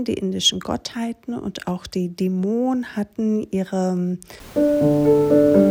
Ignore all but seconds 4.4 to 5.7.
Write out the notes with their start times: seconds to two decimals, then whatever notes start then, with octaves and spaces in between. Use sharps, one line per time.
4.56 D4
4.81 D3
5.05 A4
5.30 D4
5.54 G3